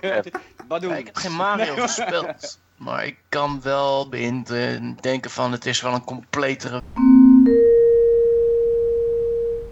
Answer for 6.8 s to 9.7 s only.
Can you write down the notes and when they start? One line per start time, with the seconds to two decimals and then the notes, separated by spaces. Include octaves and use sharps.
6.96 A#3 C4
7.46 A#4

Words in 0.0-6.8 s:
Wat doen Ja, ik heb geen Mario gespeeld. Maar ik kan wel eh, denken van het is wel een completere